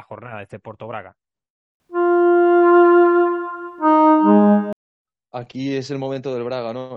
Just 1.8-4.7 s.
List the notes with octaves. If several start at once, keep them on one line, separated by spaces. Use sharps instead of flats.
F4
D#4
G#3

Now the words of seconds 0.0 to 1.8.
jornada de este Porto Braga.